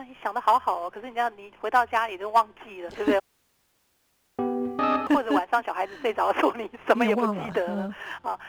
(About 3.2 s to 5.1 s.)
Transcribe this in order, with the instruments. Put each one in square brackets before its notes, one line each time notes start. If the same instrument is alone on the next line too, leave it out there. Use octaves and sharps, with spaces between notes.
[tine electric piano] B3 G4
[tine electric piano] C4 E6 [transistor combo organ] D4 G#4 D#5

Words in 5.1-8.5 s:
或者晚上小孩子睡着的时候，你 什么也不记得了啊。